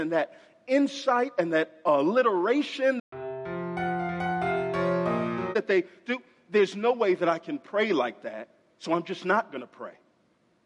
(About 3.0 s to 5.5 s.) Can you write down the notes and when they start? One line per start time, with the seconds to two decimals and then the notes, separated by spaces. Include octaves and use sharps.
3.12 C3
3.45 F3
3.77 F3 F#5
3.99 F5
4.09 F3
4.20 F#5
4.41 C3 F5
4.74 F3 C#5
5.06 A#2 D#5
5.38 F#3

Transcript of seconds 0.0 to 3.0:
and that insight and that alliteration